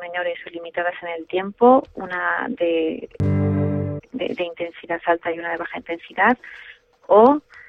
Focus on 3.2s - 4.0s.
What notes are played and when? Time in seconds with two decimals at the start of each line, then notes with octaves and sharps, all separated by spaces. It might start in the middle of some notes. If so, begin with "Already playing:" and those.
Already playing: G2 D3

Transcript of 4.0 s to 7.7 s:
intensidad alta y una de baja intensidad, o